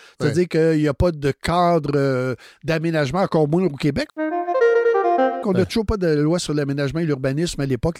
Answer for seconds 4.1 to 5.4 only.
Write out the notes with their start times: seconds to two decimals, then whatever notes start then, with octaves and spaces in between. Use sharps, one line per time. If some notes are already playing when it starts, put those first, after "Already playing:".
4.18 D#4
4.31 F4
4.47 F4
4.54 C5
4.61 A#4
4.75 A#4
4.85 A#4
4.94 G4
5.04 F4
5.18 C4